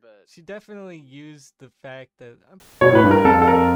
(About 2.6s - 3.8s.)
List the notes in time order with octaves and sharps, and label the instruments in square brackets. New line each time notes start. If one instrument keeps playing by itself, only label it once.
[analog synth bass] B2 [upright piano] C#5
[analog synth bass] A2 [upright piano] B4
[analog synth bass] G2
[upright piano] A#4
[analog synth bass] F2 [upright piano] A4
[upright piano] A4
A#4